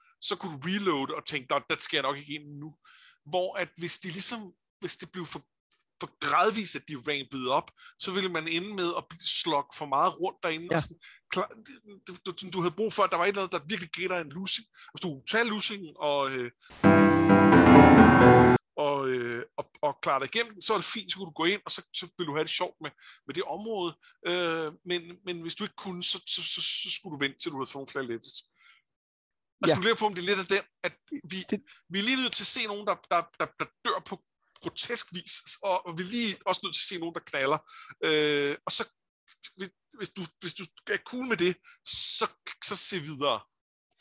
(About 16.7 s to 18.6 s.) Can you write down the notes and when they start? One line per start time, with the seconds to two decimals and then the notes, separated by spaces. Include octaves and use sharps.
16.84 G2 E3
17.29 G2 E3
17.52 F2
17.66 E2
17.75 F2 D3
17.98 A2
18.21 B2 B3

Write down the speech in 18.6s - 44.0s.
og, øh, og, og klarer dig igennem, så er det fint, så kunne du gå ind, og så, så ville du have det sjovt med, med det område. Øh, men, men hvis du ikke kunne, så, så, så, så skulle du vente, til du havde fået nogle flere levels. Og Ja. om det er lidt af den, at vi, Det- vi er lige nødt til at se nogen, der, der, der, der dør på grotesk vis, og og vi er lige også nødt til at se nogen, der knaller. Øh, og så, hvis- du, hvis du er cool med det, så, så se videre.